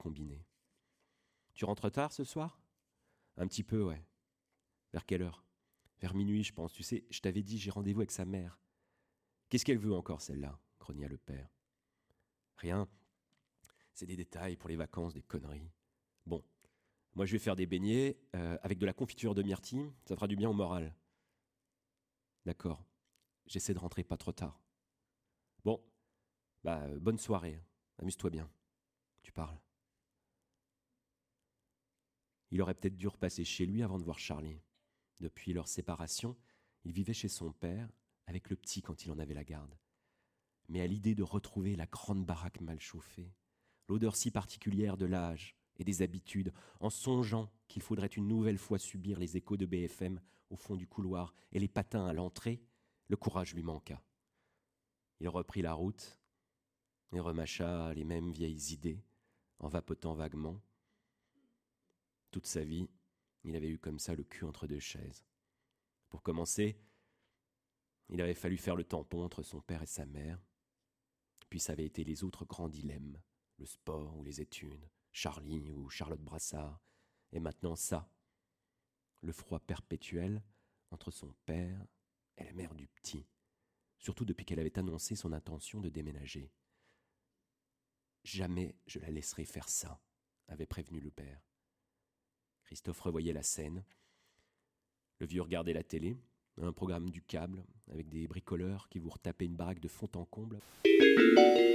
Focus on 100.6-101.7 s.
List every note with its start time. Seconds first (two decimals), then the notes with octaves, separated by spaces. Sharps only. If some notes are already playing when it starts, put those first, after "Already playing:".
100.85 E4 G4 G#4
101.00 C#4 G#4 A#4 G#6 C7
101.17 A#3 B3 C#4 E4 F4 A4
101.36 F#4 D5 F#5
101.56 F4 A#4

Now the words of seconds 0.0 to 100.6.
combiné. Tu rentres tard ce soir Un petit peu, ouais. Vers quelle heure? Vers minuit, je pense. Tu sais, je t'avais dit, j'ai rendez-vous avec sa mère. Qu'est-ce qu'elle veut encore, celle-là? grogna le père. Rien. C'est des détails pour les vacances, des conneries. Bon, Moi, je vais faire des beignets euh, avec de la confiture de myrtille, ça fera du bien au moral. D'accord. J'essaie de rentrer pas trop tard. Bon, bah, bonne soirée. Amuse-toi bien. Tu parles. Il aurait peut-être dû repasser chez lui avant de voir Charlie. Depuis leur séparation, il vivait chez son père, avec le petit quand il en avait la garde. Mais à l'idée de retrouver la grande baraque mal chauffée, l'odeur si particulière de l'âge et des habitudes, en songeant qu'il faudrait une nouvelle fois subir les échos de BFM au fond du couloir et les patins à l'entrée, le courage lui manqua. Il reprit la route et remâcha les mêmes vieilles idées, en vapotant vaguement. Toute sa vie, il avait eu comme ça le cul entre deux chaises. Pour commencer, il avait fallu faire le tampon entre son père et sa mère, puis ça avait été les autres grands dilemmes, le sport ou les études, Charlie ou Charlotte Brassard, et maintenant ça, le froid perpétuel entre son père et la mère du petit, surtout depuis qu'elle avait annoncé son intention de déménager. Jamais je la laisserai faire ça, avait prévenu le père. Christophe revoyait la scène. Le vieux regardait la télé, un programme du câble, avec des bricoleurs qui vous retapaient une baraque de fond en comble